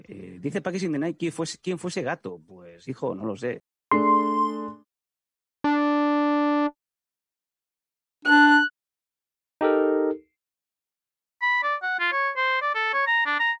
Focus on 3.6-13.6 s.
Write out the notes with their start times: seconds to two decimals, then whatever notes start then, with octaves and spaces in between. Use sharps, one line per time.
3.91 A3 D4 G#4 C6
5.64 D4
8.25 D4 F#6
9.61 D#4 G4 A4 A#4
11.42 B5
11.63 D5
11.83 F#5
12.00 F4
12.12 C#5
12.37 C5
12.62 D5
12.75 A4
12.94 C#5
13.07 A#5
13.26 D4
13.39 A#5